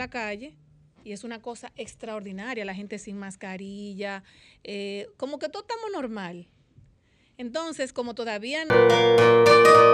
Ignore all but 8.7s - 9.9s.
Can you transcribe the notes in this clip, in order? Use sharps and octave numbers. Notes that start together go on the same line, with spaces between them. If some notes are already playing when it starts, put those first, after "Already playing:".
Already playing: A#2 F#3 B4
A#3
A#2
A#2 D5
D#5
A#2